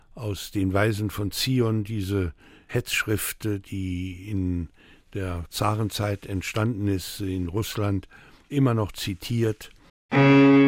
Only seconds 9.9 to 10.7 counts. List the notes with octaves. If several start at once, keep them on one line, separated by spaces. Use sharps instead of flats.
C#3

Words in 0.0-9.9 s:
aus den Weisen von Zion diese Hetzschrift, die in der Zarenzeit entstanden ist in Russland, immer noch zitiert.